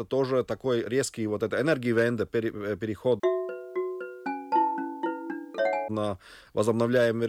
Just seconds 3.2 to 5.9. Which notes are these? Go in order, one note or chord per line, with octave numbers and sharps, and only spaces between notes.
F#4 E5
B4
F#4
B4
C#4 G#5
E4 B4 A5
C#4
E4 B4
D4
A4 C#5 E5
F#5
G#5